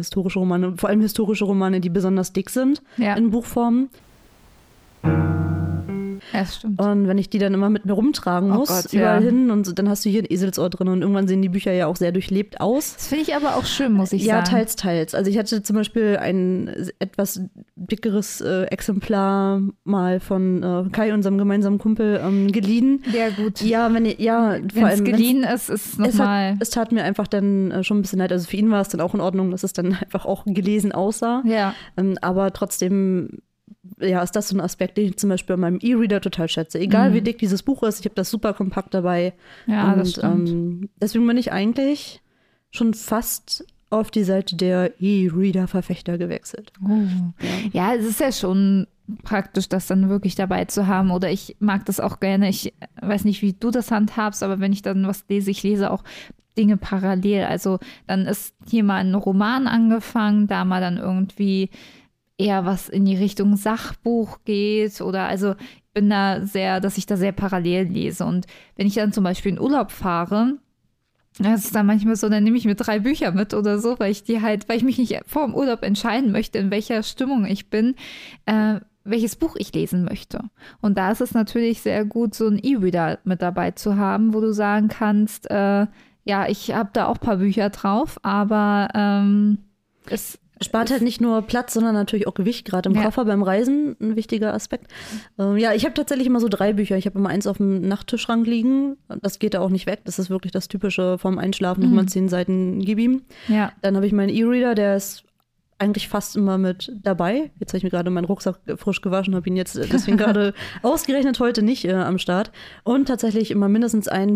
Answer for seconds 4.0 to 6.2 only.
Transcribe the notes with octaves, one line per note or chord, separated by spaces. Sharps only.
F#2 D#3 E3 F#3 A#3 E4
G3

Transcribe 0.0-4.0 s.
historische Romane, vor allem historische Romane, die besonders dick sind ja. in Buchform.